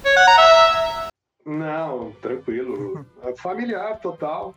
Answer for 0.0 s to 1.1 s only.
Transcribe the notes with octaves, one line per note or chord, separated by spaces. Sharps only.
C#5
F#5
A#5
E5